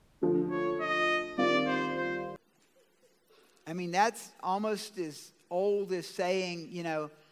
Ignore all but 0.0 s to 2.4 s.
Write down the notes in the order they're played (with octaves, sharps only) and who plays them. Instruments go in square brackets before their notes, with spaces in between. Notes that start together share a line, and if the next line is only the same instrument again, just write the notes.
[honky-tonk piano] D3 F3 A3
[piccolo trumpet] C#5
D#5
[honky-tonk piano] D#3 G3 C4 F4 [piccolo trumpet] D5
[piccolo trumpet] C5
C5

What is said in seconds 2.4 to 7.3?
I mean, that's almost as old as saying, you know,